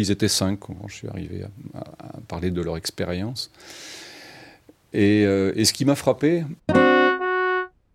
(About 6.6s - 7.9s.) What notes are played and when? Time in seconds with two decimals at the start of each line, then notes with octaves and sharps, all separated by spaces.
6.69 D#4
6.74 C4 D4 F#4
7.21 F#4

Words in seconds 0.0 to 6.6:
Ils étaient cinq quand je suis arrivé à, parler de leur expérience. Et, euh, ce qui m'a frappé,